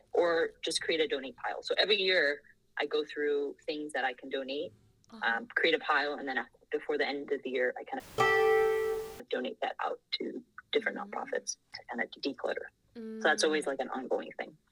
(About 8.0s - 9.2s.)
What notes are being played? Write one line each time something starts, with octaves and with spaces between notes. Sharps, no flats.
G4 A4